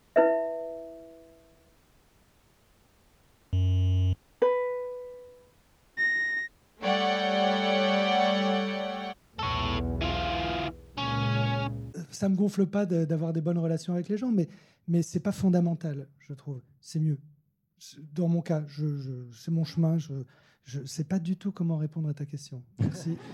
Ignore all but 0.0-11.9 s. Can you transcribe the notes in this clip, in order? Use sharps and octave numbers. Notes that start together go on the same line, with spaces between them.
E4 B4 E5
F#2
B4
A#6
G3 A3 C#5 D5 F#5 G5
B1 E2 A4 C#5
E3 F4
C#2 A#2 C#3 C#4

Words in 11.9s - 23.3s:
ça me gonfle pas d'avoir des bonnes relations avec les gens, mais mais c'est pas fondamental, je trouve. C'est mieux. Dans mon cas, je, je- c'est mon chemin. Je je sais pas du tout comment répondre à ta question. Merci.